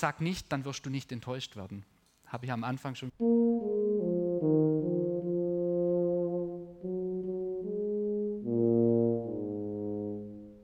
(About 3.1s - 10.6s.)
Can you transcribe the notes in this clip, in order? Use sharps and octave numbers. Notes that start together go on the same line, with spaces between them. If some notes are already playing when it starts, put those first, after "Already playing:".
A#3
G#3
F3
D#3
F3
F3
F#3
F#3
G#3
A#2
G#2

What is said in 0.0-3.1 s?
sage nicht, dann wirst du nicht enttäuscht werden. Habe ich am Anfang schon